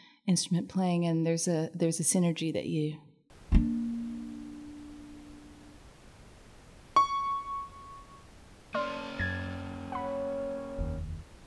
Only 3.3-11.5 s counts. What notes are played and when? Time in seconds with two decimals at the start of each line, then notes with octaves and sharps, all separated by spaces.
3.52 A#3 D4
6.96 C#6
8.74 A#3 C#4 D5 C6 F6
9.19 F#2 G#6 A6
9.92 C#5 F#5 B5
10.78 F1 D#2